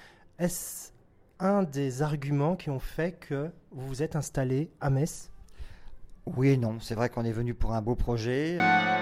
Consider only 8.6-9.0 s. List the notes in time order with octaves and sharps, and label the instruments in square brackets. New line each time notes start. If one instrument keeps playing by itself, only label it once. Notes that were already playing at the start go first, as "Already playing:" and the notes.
Already playing: [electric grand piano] G#2 F3 A3 C#4 [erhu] F#5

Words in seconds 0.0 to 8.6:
Est-ce un des arguments qui ont fait que vous vous êtes installé à Metz Oui et non. C'est vrai qu'on est venu pour un beau projet.